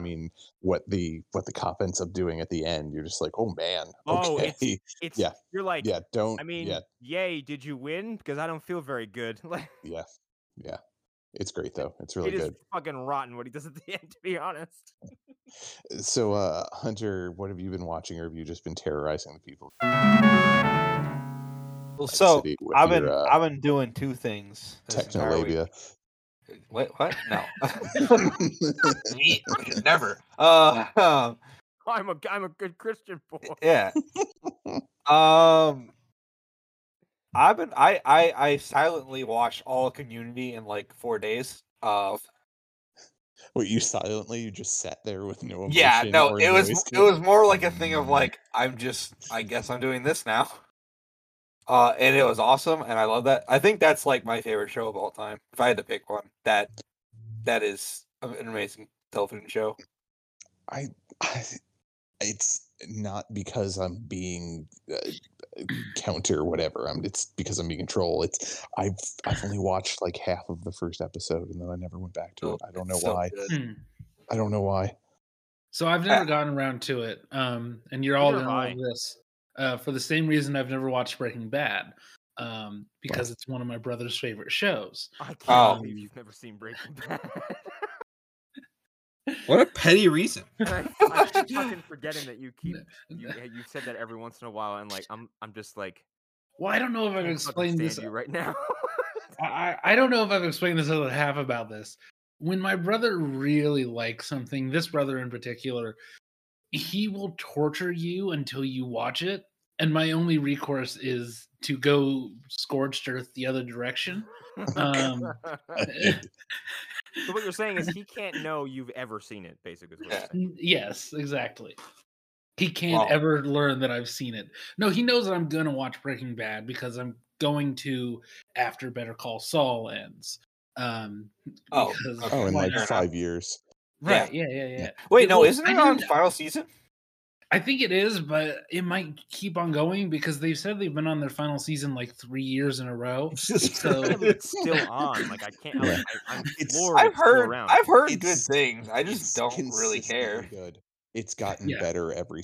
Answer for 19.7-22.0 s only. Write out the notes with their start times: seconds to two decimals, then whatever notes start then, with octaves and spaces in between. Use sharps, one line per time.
19.82 B2 E5
19.92 C#3
20.02 G#2 G#3
20.12 A2 A3
20.22 G#2 G#3 C#5
20.32 F#2 F#3
20.43 G#2 G#3
20.53 E2 E3
20.63 D2 D3 A4
20.73 E2 E3
20.84 C#3
20.94 D2 D3
21.04 C#3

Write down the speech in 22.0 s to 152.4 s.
Well, so City I've your, been uh, I've been doing two things. this technolabia What? What? No. Me? Never. Uh, um, I'm a I'm a good Christian boy. yeah. Um, I've been I I I silently watched all Community in like four days. Of Wait, you silently you just sat there with no emotion yeah. No, it was it was more like a thing of like I'm just I guess I'm doing this now. Uh, and it was awesome, and I love that. I think that's like my favorite show of all time. If I had to pick one, that that is an amazing television show. I, I it's not because I'm being uh, counter whatever. I'm it's because I'm being control. It's I've I've only watched like half of the first episode and then I never went back to Oh, it. I don't know so why. good. Hmm. I don't know why. So I've never gotten around to it, um, and you're all Neither gonna this uh, for the same reason I've never watched Breaking Bad, um, because it's one of my brother's favorite shows. I can't Oh. believe you've never seen Breaking Bad. What a petty reason. I, I keep fucking forgetting that you keep you you said that every once in a while, and like I'm I'm just like Well, I don't know if I I can explain stand this. you right now. I, I I don't know if I've explained this other half about this. When my brother really likes something, this brother in particular, he will torture you until you watch it. And my only recourse is to go scorched earth the other direction. Um, so what you're saying is he can't know you've ever seen it, basically. Is what you're saying. Yes, exactly. He can't Wow. ever learn that I've seen it. No, he knows that I'm gonna watch Breaking Bad because I'm going to after Better Call Saul ends. Um, Oh. Oh, in like five years. right? Yeah, yeah, yeah. yeah. Wait, no, isn't it on final season? I think it is, but it might keep on going because they've said they've been on their final season like three years in a row. So it's still on. Like I can't. Yeah. Like, I, I'm It's- floored I've heard. I've heard It's- good things. I just don't really care. Good. It's gotten Yeah. better every